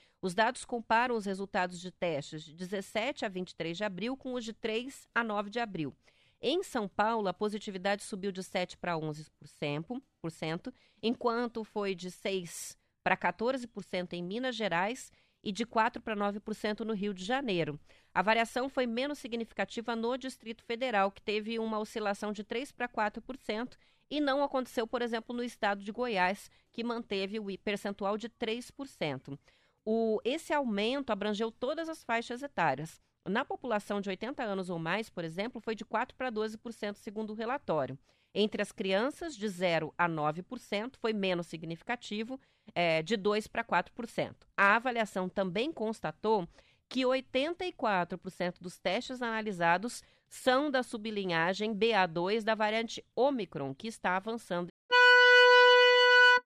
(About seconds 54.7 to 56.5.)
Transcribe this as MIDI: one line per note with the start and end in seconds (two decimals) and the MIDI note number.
54.92 56.37 71
54.92 56.37 90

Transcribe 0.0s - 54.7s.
Os dados comparam os resultados de testes de 17 a 23 de abril com os de 3 a 9 de abril. Em São Paulo, a positividade subiu de 7% para 11%, enquanto foi de 6% para 14% em Minas Gerais e de 4% para 9% no Rio de Janeiro. A variação foi menos significativa no Distrito Federal, que teve uma oscilação de 3% para 4%, e não aconteceu, por exemplo, no estado de Goiás, que manteve o percentual de 3%. O, esse aumento abrangeu todas as faixas etárias. Na população de 80 anos ou mais, por exemplo, foi de 4 para 12%, segundo o relatório. Entre as crianças, de 0 a 9%, foi menos significativo, é, de 2 para 4%. A avaliação também constatou que 84% dos testes analisados são da sublinhagem BA2 da variante Omicron, que está avançando